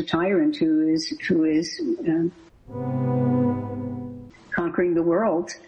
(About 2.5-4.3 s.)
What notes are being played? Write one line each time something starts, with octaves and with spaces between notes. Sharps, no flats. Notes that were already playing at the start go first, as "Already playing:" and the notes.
G#2 C3 B3